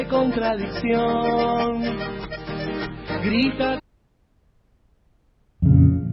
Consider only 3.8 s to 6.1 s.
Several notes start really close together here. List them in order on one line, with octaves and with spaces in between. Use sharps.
F2 C#3 A#2